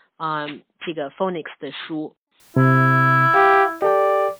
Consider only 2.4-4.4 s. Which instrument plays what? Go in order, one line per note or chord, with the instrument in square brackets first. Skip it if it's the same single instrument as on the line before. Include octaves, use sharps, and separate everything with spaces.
[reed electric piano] C3 [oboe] E4
[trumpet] G4 [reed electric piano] F5
[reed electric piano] G4 A4 G5 [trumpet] D5